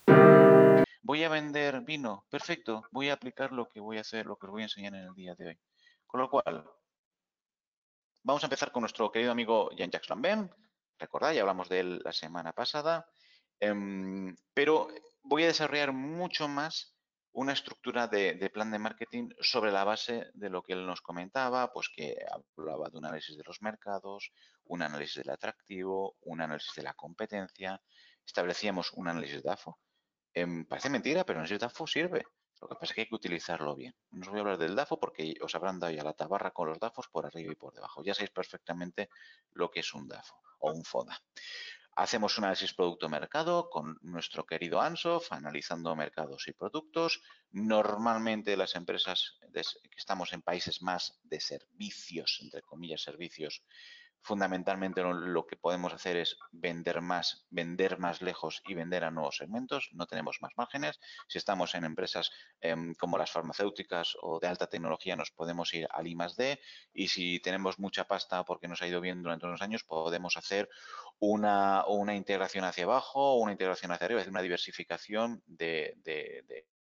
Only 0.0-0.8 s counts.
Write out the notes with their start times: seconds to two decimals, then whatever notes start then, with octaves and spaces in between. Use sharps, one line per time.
0.08 C3 D#3 G3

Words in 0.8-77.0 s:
Voy a vender vino, perfecto, voy a aplicar lo que voy a hacer, lo que os voy a enseñar en el día de hoy. Con lo cual, vamos a empezar con nuestro querido amigo Jean-Jacques Lambert. Recordad, ya hablamos de él la semana pasada, em, pero voy a desarrollar mucho más una estructura de, plan de marketing sobre la base de lo que él nos comentaba, pues que hablaba de un análisis de los mercados, un análisis del atractivo, un análisis de la competencia, establecíamos un análisis de AFO, Em, parece mentira, pero el DAFO sirve. Lo que pasa es que hay que utilizarlo bien. No os voy a hablar del DAFO porque os habrán dado ya la tabarra con los DAFOs por arriba y por debajo. Ya sabéis perfectamente lo que es un DAFO o un FODA. Hacemos un análisis producto-mercado con nuestro querido Ansof, analizando mercados y productos. Normalmente las empresas que estamos en países más de servicios, entre comillas servicios, Fundamentalmente lo, que podemos hacer es vender más, vender más lejos y vender a nuevos segmentos. No tenemos más márgenes. Si estamos en empresas em, como las farmacéuticas o de alta tecnología, nos podemos ir al I más D. Y si tenemos mucha pasta porque nos ha ido bien durante unos años, podemos hacer una, una integración hacia abajo una integración hacia arriba, es decir, una diversificación de, de